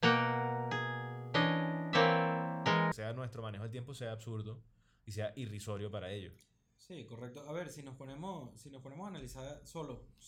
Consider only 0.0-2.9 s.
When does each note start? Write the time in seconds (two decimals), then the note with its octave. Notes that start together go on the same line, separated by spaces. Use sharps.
0.03 B2 A#3 A#4 F#5 G5
0.71 G#4
1.34 E3 C#4 D4 D#5
1.93 E3 A#3 C4 C#5 D5 E5
2.66 E3 G#3 A#4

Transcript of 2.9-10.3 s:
sea nuestro manejo del tiempo sea absurdo y sea irrisorio para ellos. Sí, correcto. A ver, si nos ponemos, si nos ponemos a analizar solo